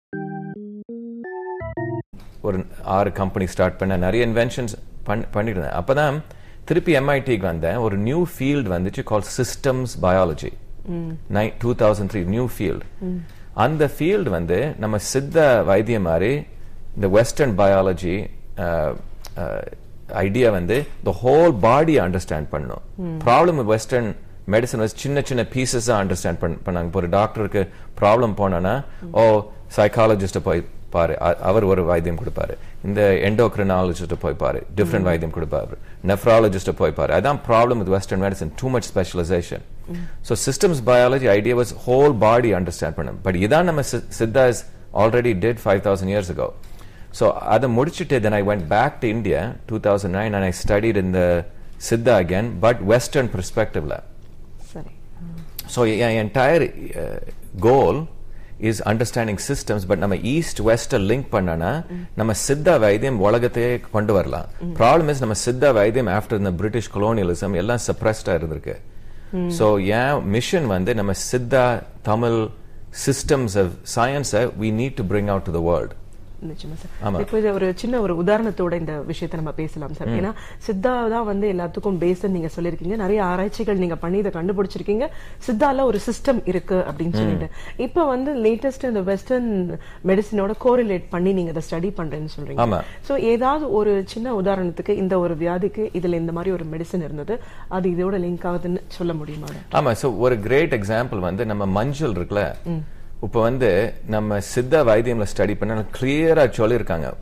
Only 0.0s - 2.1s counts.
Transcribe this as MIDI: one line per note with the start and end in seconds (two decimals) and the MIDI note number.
0.13 0.54 51
0.13 0.54 55
0.13 0.54 79
0.56 0.82 56
0.89 1.23 58
1.24 1.60 66
1.24 1.60 81
1.60 1.73 38
1.60 1.73 45
1.60 1.73 76
1.60 1.73 83
1.77 2.00 45
1.77 2.00 48
1.77 2.00 64
1.77 2.00 65
1.77 2.00 82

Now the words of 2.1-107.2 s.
ஒரு ஆறு கம்பெனி ஸ்டார்ட் பண்ண நிறைய இன்வென்ஷன்ஸ் பண்ணிட்டு இருந்தேன் அப்பதான் திருப்பி எம்ஐடிக்கு வந்தேன் ஒரு நியூ ஃபீல்டு வந்துச்சு call systems biology two thousand three new field அந்த ஃபீல்டு வந்து நம்ம சித்த வைத்தியம் மாதிரி இந்த வெஸ்டர்ன் பயாலஜி ஐடியா வந்து த ஹோல் பாடியை அண்டர்ஸ்டாண்ட் பண்ணும். ப்ராப்ளம் வெஸ்டர்ன் மெடிசன் வந்து சின்ன சின்ன பீசஸா அண்டர்ஸ்டாண்ட் பண்ணாங்க. இப்போ ஒரு டாக்டருக்கு ப்ராப்ளம் போனோன்னா ஓ சைக்காலஜிஸ்ட போய் பாரு. அவர் ஒரு வைத்தியம் கொடுப்பாரு. இந்த எண்டோக்ரினாலஜிஸ்ட போய் பாரு. டிஃப்ரெண்ட் வைத்தியம் கொடுப்பாரு. நெஃப்ராலஜிஸ்ட போய் பாரு. அதான் problem with western medicine too much specialisation so systems biology idea was whole body understand பண்ண பட் இதான் நம்ம C- Siddhas already dead five thousand years ago. So அதை முடிச்சுட்டு then I went back to India two thousand nine and I studied இந்த Siddha again but western பெர்ஸ்பெக்டிவ்ல சரி So your entire uh, goal is understanding systems, but நம்ம east west link பண்ணனா நம்ம சித்தா வைத்தியம் உலகத்தையே கொண்டு வரலாம் ப்ராப்ளம் இஸ் நம்ம சித்தா வைத்தியம் ஆஃப்டர் இந்த பிரிட்டிஷ் கொலோனியலிசம் எல்லாம் சப்ரஸ்டா இருந்திருக்கு ஸோ என் மிஷன் வந்து நம்ம சித்தா தமிழ் சிஸ்டம்ஸ் ஆஃப் சயின்ஸை we need to bring out to the world. நிச்சயமா சார். இப்போ இது ஒரு சின்ன ஒரு உதாரணத்தோட இந்த விஷயத்தை நம்ம பேசலாம் சார். ஏன்னா சித்தா தான் வந்து எல்லாத்துக்கும் பேஸ்ன்னு நீங்க சொல்லியிருக்கீங்க. நிறைய ஆராய்ச்சிகள் நீங்க பண்ணி இதை கண்டுபிடிச்சிருக்கீங்க. சித்தால ஒரு சிஸ்டம் இருக்கு அப்படின்னு சொல்லிட்டு. இப்போ வந்து லேட்டஸ்ட் இந்த வெஸ்டர்ன் மெடிசினோட கோரிலேட் பண்ணி நீங்க இதை ஸ்டடி பண்றேன்னு சொல்றீங்க. சோ ஏதாவது ஒரு சின்ன உதாரணத்துக்கு இந்த ஒரு வியாதிக்கு இதுல இந்த மாதிரி ஒரு மெடிசன் இருந்தது. அது இதோட லிங்க் ஆகுதுன்னு சொல்ல முடியுமா? ஆமா. சோ ஒரு கிரேட் எக்ஸாம்பிள் வந்து நம்ம மஞ்சள் இருக்குல்ல. இப்ப வந்து நம்ம சித்த வைத்தியம்ல ஸ்டடி பண்ண கிளியரா சொல்லியிருக்காங்க.